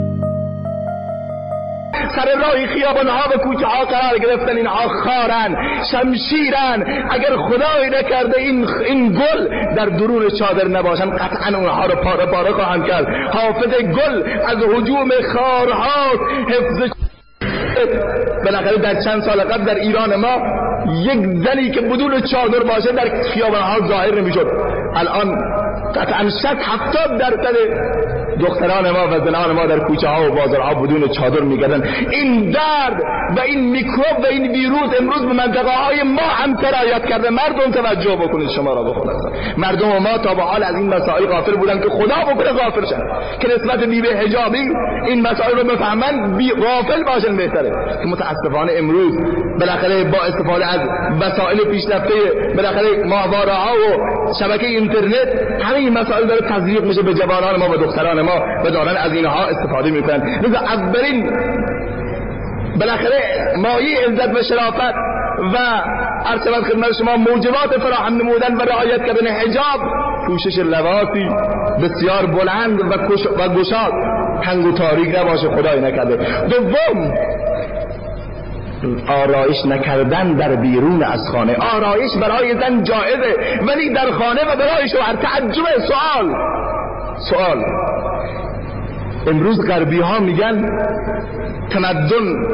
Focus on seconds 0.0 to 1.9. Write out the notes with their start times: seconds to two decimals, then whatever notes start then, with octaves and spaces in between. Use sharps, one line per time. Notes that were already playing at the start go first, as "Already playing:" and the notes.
Already playing: G2 D3 G3 A#3 D#5
0.23 D#5
0.65 E5
0.87 F5
1.08 E5
1.29 D#5
1.51 D#5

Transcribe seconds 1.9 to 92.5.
سر راه خیابانها و کوچه ها قرار گرفتن اینها خارن شمشیرن. اگر خدای نکرده این, این گل در درون چادر نباشن قطعا اونها رو پاره پاره خواهم کرد. حافظ گل از حجوم خارهاست حفظ بالاخره در چند سال قبل در ایران ما یک زنی که بدون چادر باشه در خیابانها ظاهر نمی‌شد. الان قطعا شک هفتاد درصد دختران ما و زنان ما در کوچه ها و بازارها بدون چادر میگردن. این درد و این میکروب و این ویروس امروز به منطقه های ما هم سرایت کرده. مردم توجه بکنید شما را بخونید مردم ما تا به حال از این مسائل غافل بودن که خدا بکنه غافل شد که نسبت بی به حجابی این مسائل رو بفهمن بی غافل باشن بهتره. که متاسفانه امروز بالاخره با استفاده از وسایل پیشرفته بالاخره ماهواره ها و شبکه اینترنت همه این مسائل داره تزریق میشه به جوانان ما و دختران ما و دارن از اینها استفاده می‌کنن. لذا اولین بالاخره مایه عزت و شرافت و ارتباط خدمت شما موجبات فراهم نمودن و رعایت کردن حجاب پوشش لباسی بسیار بلند و گشاد. تنگ و تاریک نباشه خدای نکرده. دوم آرایش نکردن در بیرون از خانه. آرایش برای زن جائزه ولی در خانه و برای شوهر تعجب سوال سوال امروز غربی ها میگن تمدن